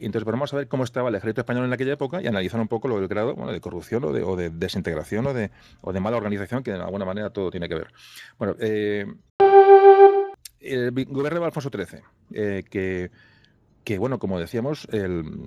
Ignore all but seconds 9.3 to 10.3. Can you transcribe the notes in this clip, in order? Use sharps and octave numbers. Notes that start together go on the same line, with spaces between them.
G4